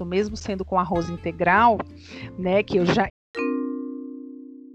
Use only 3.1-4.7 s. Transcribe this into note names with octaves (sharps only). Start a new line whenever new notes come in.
C4 D4 F4 A#4